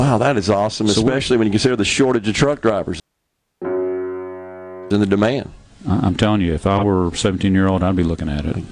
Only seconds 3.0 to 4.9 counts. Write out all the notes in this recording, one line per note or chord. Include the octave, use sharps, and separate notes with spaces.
F#2 F#3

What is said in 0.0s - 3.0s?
Wow, that is awesome, So we- especially when you consider the shortage of truck drivers